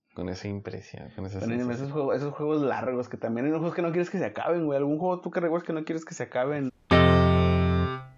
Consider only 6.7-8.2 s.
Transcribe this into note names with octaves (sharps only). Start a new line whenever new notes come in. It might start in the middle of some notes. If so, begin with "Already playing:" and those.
F2 C3 A4 D#5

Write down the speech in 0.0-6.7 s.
con esa impresión, con esos, juegos, esos juegos largos que también hay juegos que no quieres que se acaben, güey. ¿Algún juego tú que recuerdas que no quieres que se acaben?